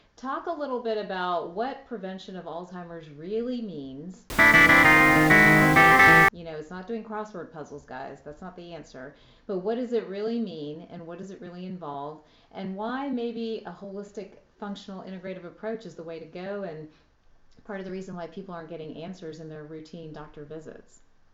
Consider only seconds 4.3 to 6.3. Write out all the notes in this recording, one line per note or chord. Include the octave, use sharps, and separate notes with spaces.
A3 D4 E4
E3 D4 E4
C4 D4 E4
D#3 D#4 F4
C4
D#3
G#3 E4 F#4
D#3
C4
E3 G4 A4
C4
G4 A4
E3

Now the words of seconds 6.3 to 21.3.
You know, it's not doing crossword puzzles, guys. That's not the answer. But what does it really mean and what does it really involve? And why maybe a holistic functional integrative approach is the way to go and part of the reason why people aren't getting answers in their routine doctor visits.